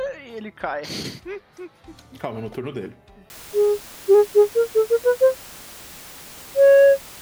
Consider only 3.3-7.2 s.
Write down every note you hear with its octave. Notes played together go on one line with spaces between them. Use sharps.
G#4
G4
G#4
G#4
A#4
A4
A#4
B4
C5
C#5